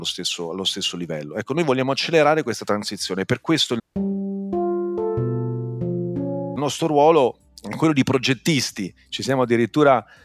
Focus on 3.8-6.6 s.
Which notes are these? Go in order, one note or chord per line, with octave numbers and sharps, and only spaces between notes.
G3
F4
A4
B2
F3
C#4